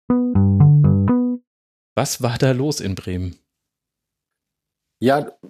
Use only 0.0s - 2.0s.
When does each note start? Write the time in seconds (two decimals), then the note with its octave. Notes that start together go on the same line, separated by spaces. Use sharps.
0.10 B3
0.35 G2
0.60 D3
0.84 G2
1.09 B3